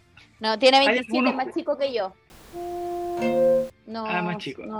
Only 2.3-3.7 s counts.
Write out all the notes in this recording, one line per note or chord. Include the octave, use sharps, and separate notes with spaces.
F4
D#2 C5